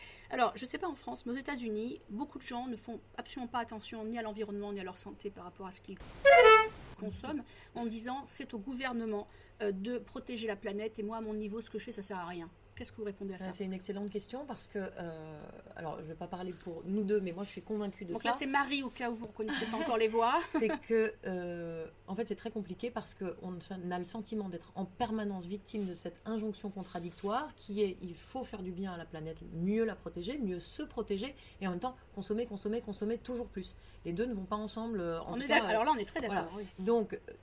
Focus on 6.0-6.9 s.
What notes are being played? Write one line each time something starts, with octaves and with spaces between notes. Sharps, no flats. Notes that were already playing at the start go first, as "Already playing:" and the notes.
C#5
F5
B4
A4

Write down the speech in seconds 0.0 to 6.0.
Alors, je ne sais pas en France, mais aux États-Unis, beaucoup de gens ne font absolument pas attention ni à l'environnement ni à leur santé par rapport à ce qu'ils